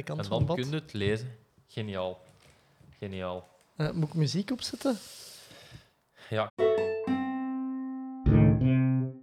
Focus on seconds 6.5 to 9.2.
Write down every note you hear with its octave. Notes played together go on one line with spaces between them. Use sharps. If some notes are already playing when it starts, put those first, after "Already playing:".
F#4 A4 E5
A5
C4
C#2 A2 D#3
C3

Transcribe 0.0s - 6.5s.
kant En van dan het kun bad. je het lezen. Geniaal. Geniaal. Eh, moet ik muziek opzetten? Ja,